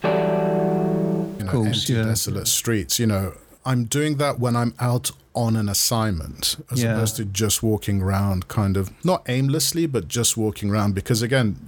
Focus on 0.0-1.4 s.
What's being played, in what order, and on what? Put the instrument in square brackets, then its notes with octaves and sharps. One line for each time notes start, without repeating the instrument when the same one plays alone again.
[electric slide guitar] E3 F#3 G3 F#4 A4 D5